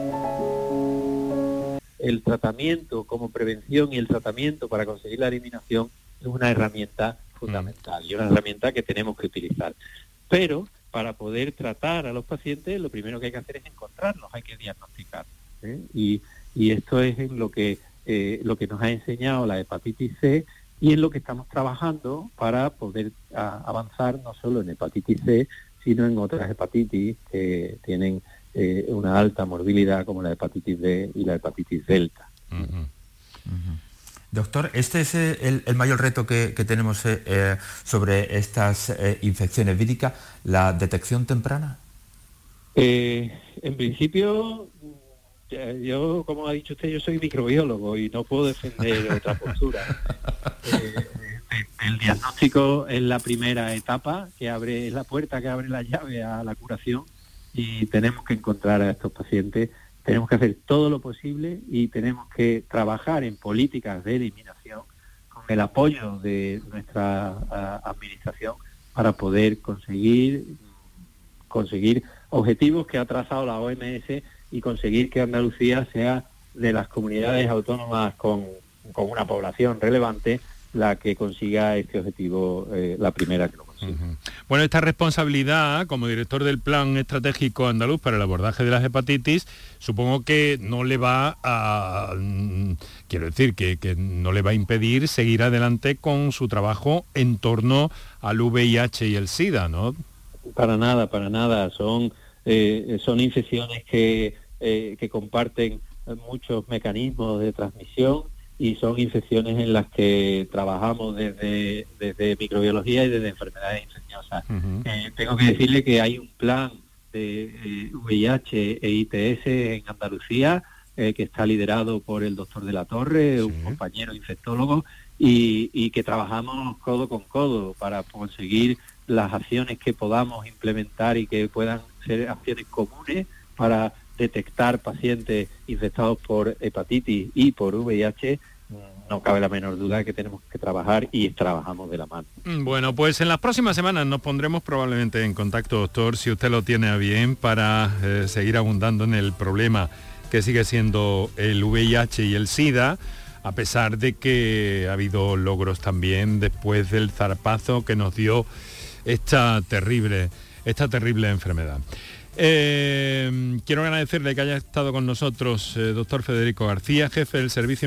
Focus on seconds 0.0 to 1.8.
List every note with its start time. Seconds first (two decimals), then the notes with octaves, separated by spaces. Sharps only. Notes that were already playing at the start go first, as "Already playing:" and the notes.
Already playing: C#3 C#5 E5
0.09 C#4 A5
0.23 E5 G#5
0.39 G#3
0.70 C#3
1.00 C#3
1.30 C#4
1.61 C#3